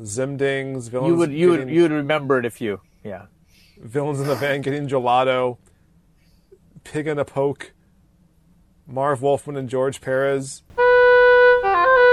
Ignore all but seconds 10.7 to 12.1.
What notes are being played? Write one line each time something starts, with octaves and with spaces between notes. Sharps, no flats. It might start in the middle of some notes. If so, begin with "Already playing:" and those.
B4
G4
F4
C5
B4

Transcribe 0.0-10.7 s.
Zimdings, villains. You would you would you would remember it if you yeah. Villains in the Van getting gelato. Pig in a Poke. Marv Wolfman and George Perez.